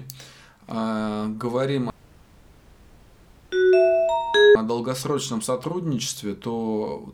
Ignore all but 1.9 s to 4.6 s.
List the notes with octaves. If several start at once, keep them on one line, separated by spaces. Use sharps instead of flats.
F#4
E5
A#5
G#4